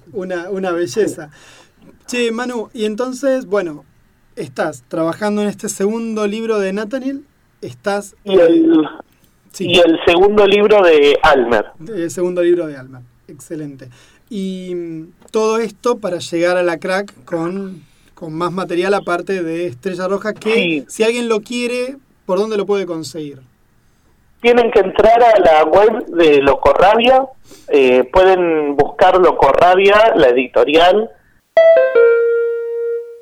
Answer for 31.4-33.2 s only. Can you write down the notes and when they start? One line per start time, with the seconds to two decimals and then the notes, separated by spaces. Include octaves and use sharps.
31.57 E5
31.77 C5
31.95 A#4